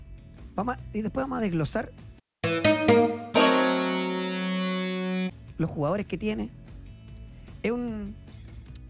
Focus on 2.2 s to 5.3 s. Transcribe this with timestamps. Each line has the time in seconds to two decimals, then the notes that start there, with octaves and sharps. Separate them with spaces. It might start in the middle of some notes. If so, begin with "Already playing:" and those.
2.44 E3
2.65 D#4
2.88 A#3
3.35 F#3 A3 C4 D#4 A#4 C#5